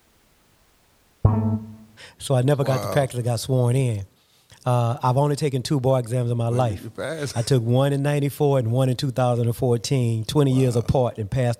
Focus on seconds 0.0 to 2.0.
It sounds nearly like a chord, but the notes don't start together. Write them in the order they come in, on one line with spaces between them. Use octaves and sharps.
G#2 A#3 A3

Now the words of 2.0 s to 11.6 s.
so I never got wow. to practice. I got sworn in. Uh, I've only taken two bar exams in my life. I took one in 94 and one in 2014, 20 wow. years apart, and passed